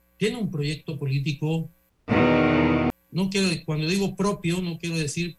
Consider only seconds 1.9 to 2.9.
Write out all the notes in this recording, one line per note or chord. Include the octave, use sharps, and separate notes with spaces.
E2 B2 D#3